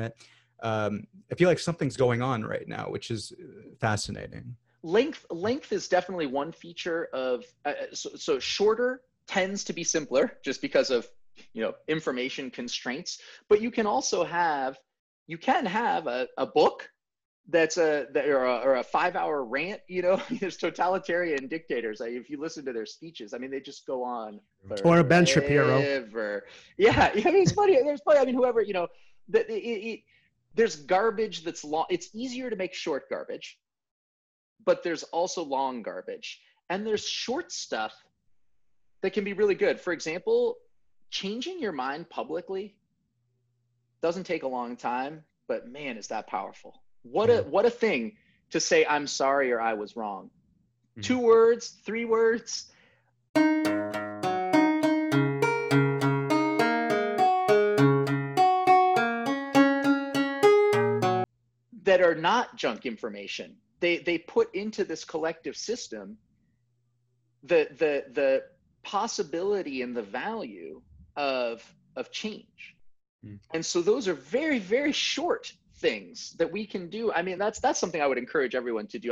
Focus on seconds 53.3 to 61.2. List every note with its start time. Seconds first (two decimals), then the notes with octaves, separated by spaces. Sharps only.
53.36 D#4
53.65 G#2
53.94 G#2
54.23 F#3
54.53 D#4
54.83 D#4
55.12 C#3
55.42 A#4
55.71 C#3
56.01 C#3
56.30 D#4
56.59 A#3
56.90 G#3
57.18 F#4
57.48 G#3
57.78 C#3
58.07 C#3
58.37 F#4
58.67 F#4
58.96 A#3
59.26 C#4
59.55 C#4
59.84 C#4
60.14 C#4
60.43 G#4
60.73 A#2
61.02 F#3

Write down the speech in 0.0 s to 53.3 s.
it. Um, i feel like something's going on right now which is uh, fascinating. Length length is definitely one feature of uh, so, so shorter tends to be simpler just because of you know information constraints but you can also have you can have a, a book that's a or a, or a five hour rant you know there's totalitarian dictators like if you listen to their speeches i mean they just go on or a ben shapiro. yeah i mean it's funny there's funny i mean whoever you know that it, it, there's garbage that's long it's easier to make short garbage but there's also long garbage and there's short stuff that can be really good. For example changing your mind publicly doesn't take a long time but man is that powerful what a what a thing to say I'm sorry or I was wrong. Mm-hmm. Two words, three words